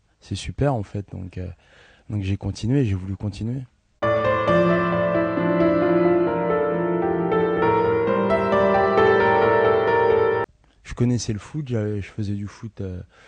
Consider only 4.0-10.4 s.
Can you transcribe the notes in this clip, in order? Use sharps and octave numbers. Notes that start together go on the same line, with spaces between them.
A2 D5
C5
F3 D5
E5
A2 D5
E4
F3 D4
E4
F3 F4
F4
F3 A#4
A4
F3
G4
F3
A4
A4
A2 A#4
A#4
G3 C5
E5
G3 D5
G4
A2 A4
A#4
A2 A#4
A4
A2 A#4
A4